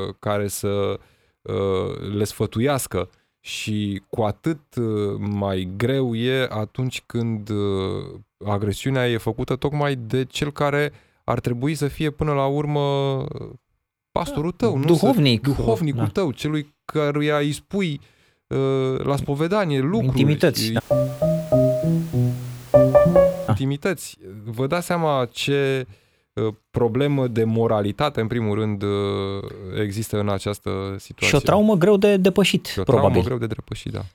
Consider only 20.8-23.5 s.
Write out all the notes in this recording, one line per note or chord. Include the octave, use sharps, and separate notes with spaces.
C3 D5
E3 D#5
C3 D#5
E3
B2
C3 D5
D5
F3
C#5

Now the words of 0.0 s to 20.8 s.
care să uh, le sfătuiască și cu atât uh, mai greu e atunci când uh, agresiunea e făcută tocmai de cel care ar trebui să fie până la urmă pastorul tău, nu? Duhovnic. Să, duhovnicul Da. tău, celui căruia îi spui uh, la spovedanie lucruri, Intimități, da.